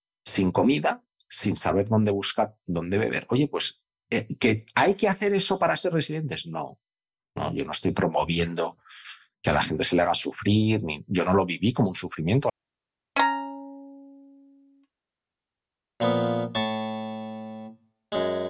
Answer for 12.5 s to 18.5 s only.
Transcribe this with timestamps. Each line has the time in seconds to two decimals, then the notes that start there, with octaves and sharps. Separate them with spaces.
13.16 C#4 A#5
16.00 A#2 F3 B3
16.55 A2 A5 C#6
18.12 F#2 G#3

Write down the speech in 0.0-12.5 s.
sin comida, sin saber dónde buscar, dónde beber. Oye, pues, eh, ¿que hay que hacer eso para ser residentes? No, no, yo no estoy promoviendo que a la gente se le haga sufrir, yo no lo viví como un sufrimiento,